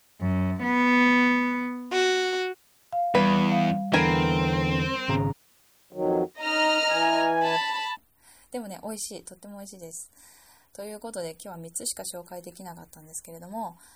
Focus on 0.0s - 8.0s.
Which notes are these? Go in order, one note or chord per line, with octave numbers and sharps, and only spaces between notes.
F#2
B3
F#4
F5
E2 G3 B4
F5
E2 D3 E3 C4 A#4 B4 G#5
G#1 C#3 A#5
F2 D#3 F#3
D#4 D#5 A#5 F6
E3 G#5
A5 B5